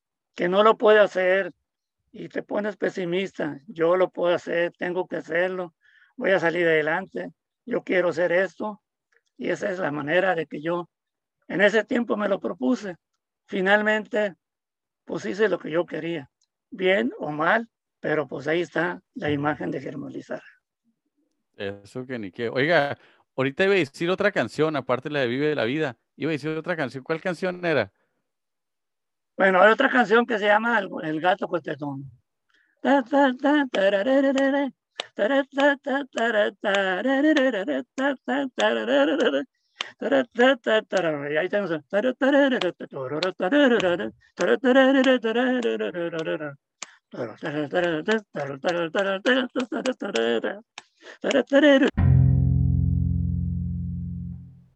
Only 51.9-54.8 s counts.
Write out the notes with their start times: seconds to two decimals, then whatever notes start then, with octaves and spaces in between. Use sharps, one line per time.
51.97 C2 F2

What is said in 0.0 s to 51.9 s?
que no lo puede hacer y te pones pesimista, yo lo puedo hacer, tengo que hacerlo, voy a salir adelante, yo quiero hacer esto, y esa es la manera de que yo en ese tiempo me lo propuse. Finalmente, pues hice lo que yo quería, bien o mal, pero pues ahí está la imagen de Germán Lizarra. Eso que ni qué. Oiga, ahorita iba a decir otra canción, aparte de la de Vive de la Vida. Iba a decir otra canción. ¿Cuál canción era? Bueno, hay otra canción que se llama El, gato cuestetón. Y ahí tenemos.